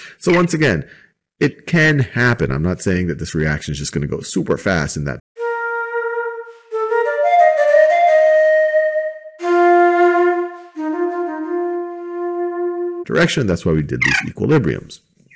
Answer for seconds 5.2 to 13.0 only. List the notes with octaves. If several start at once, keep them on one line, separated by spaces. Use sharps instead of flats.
A#4
A4
A#4
D5
F5
D#5
D5
D5
D#5
F5
D#5
F4
D#4
F4
F4
D#4
F4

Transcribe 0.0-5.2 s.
So once again, it can happen. I'm not saying that this reaction is just going to go super fast in that